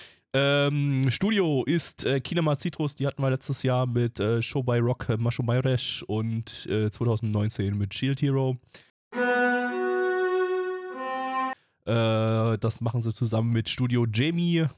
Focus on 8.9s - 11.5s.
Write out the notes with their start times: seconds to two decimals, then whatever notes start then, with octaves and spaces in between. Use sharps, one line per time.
9.14 B3
9.69 F#4
10.93 C4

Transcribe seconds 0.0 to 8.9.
Ähm, Studio ist äh, Kinema Citrus, die hatten wir letztes Jahr mit äh, Show by Rock äh, Masho Mayresh und äh, 2019 mit Shield Hero.